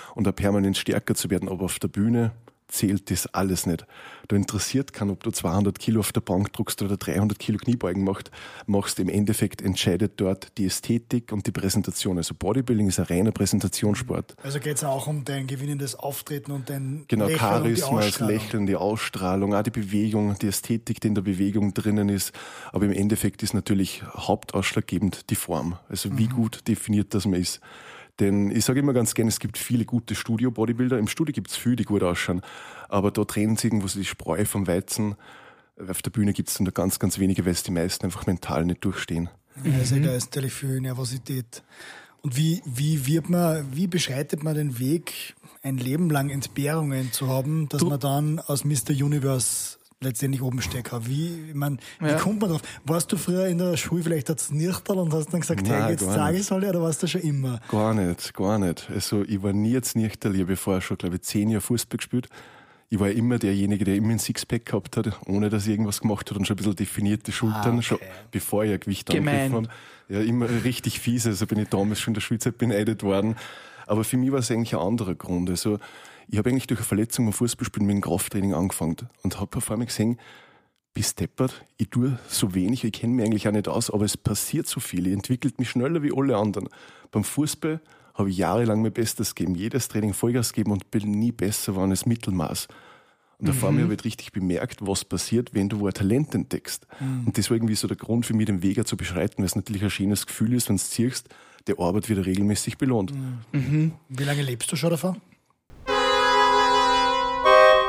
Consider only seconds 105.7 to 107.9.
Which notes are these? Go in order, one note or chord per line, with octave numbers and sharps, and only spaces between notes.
C4 G#4 B4
G4 C5 D#5 C#6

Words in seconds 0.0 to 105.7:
und da permanent stärker zu werden, aber auf der Bühne zählt das alles nicht. Da interessiert kann, ob du 200 Kilo auf der Bank druckst oder 300 Kilo Kniebeugen macht, machst. Im Endeffekt entscheidet dort die Ästhetik und die Präsentation. Also Bodybuilding ist ein reiner Präsentationssport. Also geht es auch um dein gewinnendes Auftreten und dein Genau, Lächeln Charisma, das. Lächeln, die Ausstrahlung, auch die Bewegung, die Ästhetik, die in der Bewegung drinnen ist. Aber im Endeffekt ist natürlich hauptausschlaggebend die Form. Also wie gut definiert das man ist. Denn ich sage immer ganz gerne, es gibt viele gute Studio-Bodybuilder. Im Studio gibt's viele, die gut ausschauen. Aber da trennen sie irgendwo so die Spreu vom Weizen. Auf der Bühne gibt's dann da ganz, ganz wenige, weil es die meisten einfach mental nicht durchstehen. Also da ist natürlich viel Nervosität. Und wie, wie wird man, wie beschreitet man den Weg, ein Leben lang Entbehrungen zu haben, dass Du- man dann aus Mr. Universe letztendlich oben stecken kann? Wie, ich mein, wie Ja. kommt man drauf? Warst du früher in der Schule vielleicht als Nichterl und hast dann gesagt, Nein, hey, jetzt sage ich es alle, oder warst du schon immer? Gar nicht, gar nicht. Also ich war nie jetzt nicht ich habe vorher schon, glaube ich, zehn Jahre Fußball gespielt. Ich war immer derjenige, der immer ein Sixpack gehabt hat, ohne dass ich irgendwas gemacht hat und schon ein bisschen definierte Schultern, okay. schon bevor ich ein Gewicht angegriffen habe. Ja, immer richtig fies, also bin ich damals schon in der Schulzeit beneidet worden. Aber für mich war es eigentlich ein anderer Grund. Also ich habe eigentlich durch eine Verletzung beim Fußballspielen mit dem Krafttraining angefangen und habe vor mir gesehen, bist deppert, ich tue so wenig, ich kenne mich eigentlich auch nicht aus, aber es passiert so viel, ich entwickle mich schneller wie alle anderen. Beim Fußball habe ich jahrelang mein Bestes gegeben, jedes Training Vollgas gegeben und bin nie besser geworden als Mittelmaß. Und da vor mir habe ich richtig bemerkt, was passiert, wenn du wo ein Talent entdeckst. Und das war irgendwie so der Grund für mich, den Weg zu beschreiten, weil es natürlich ein schönes Gefühl ist, wenn du ziehst, der Arbeit wieder regelmäßig belohnt. Wie lange lebst du schon davon?